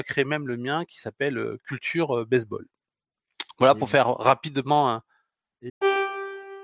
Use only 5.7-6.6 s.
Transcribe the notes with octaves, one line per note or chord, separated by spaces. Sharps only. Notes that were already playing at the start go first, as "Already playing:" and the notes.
G4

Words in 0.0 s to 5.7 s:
à créer même le mien qui s'appelle Culture Baseball. Voilà pour faire rapidement un, et